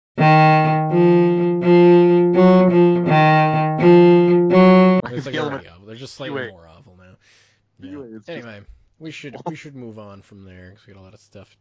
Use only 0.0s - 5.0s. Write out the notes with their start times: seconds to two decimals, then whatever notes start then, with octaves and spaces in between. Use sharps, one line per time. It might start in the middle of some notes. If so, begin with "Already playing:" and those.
0.18 D#3
0.90 F3
1.62 F3
2.34 F#3
2.70 F3
3.06 D#3
3.79 F3
4.50 F#3